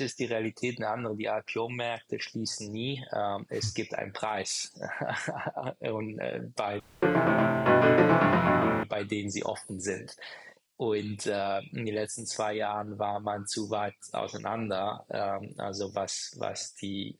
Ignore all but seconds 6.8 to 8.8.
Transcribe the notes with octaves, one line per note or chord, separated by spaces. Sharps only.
D3 F3
C3 E3
A2 C3
A2 C3
G2 B2
B2 D3
D3 F3
C3 E3
G2
F2
G2 B2
A2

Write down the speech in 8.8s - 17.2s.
bei denen sie offen sind. Und äh, in den letzten zwei Jahren war man zu weit auseinander, ähm, also was, was die